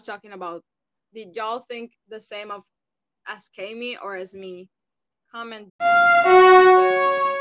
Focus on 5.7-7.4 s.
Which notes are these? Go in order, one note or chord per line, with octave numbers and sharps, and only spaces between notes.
F5
F#4
C#5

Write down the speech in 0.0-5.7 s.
talking about? Did y'all think the same of as Kami or as me? Comment